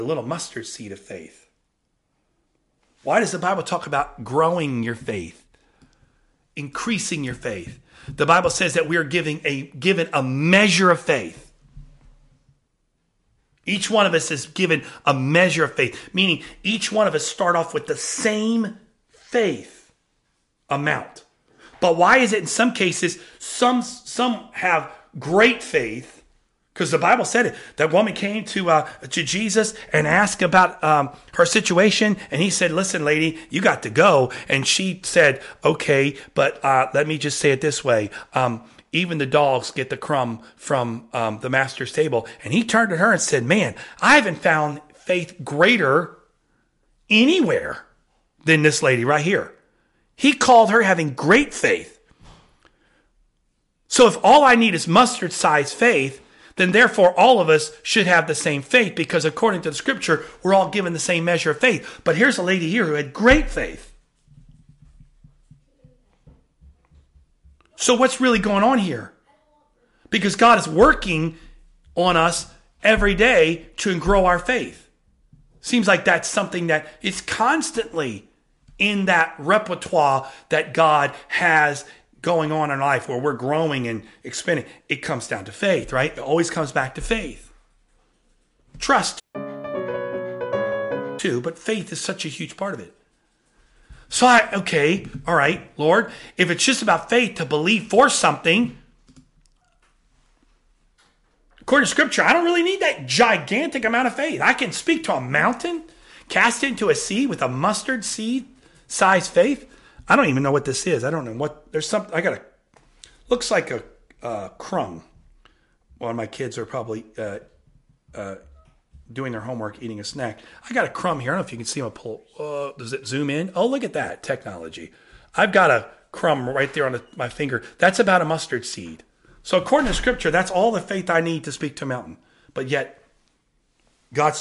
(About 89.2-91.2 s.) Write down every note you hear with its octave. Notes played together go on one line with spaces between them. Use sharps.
C#3 G#3 D5
D5
B2 F#3 C#5
B4
C#5
B2 F#3 C#5
B4
A2 G#3 C#5
C#5
C#3 G#3 B4